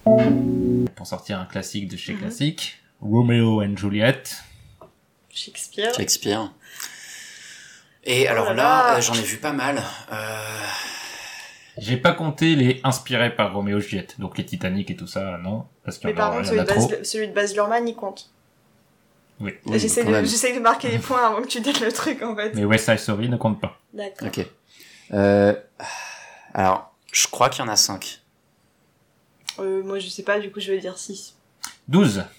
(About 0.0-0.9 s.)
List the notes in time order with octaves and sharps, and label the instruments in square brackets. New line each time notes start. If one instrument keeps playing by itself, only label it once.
[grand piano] B2 [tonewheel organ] A3
[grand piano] C#4
F#3
B2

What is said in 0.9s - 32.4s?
pour sortir un classique de chez Mhm. classique. Romeo and Juliet. Shakespeare. Shakespeare. Et alors là là, là. euh, j'en ai vu pas mal. Euh... J'ai pas compté les inspirés par Romeo et Juliette. Donc les Titanic et tout ça, non? Parce qu'il Mais y en par a, contre, celui de. Baz, celui de Baz Luhrmann, il compte. Oui. oui, J'essaie de, même. j'essaie de marquer les points avant que tu donnes le truc, en fait. Mais West Side Story ne compte pas. D'accord. Ok. Euh... Alors, je crois qu'il y en a 5. Euh, moi, je sais pas, du coup, je vais dire 6. 12.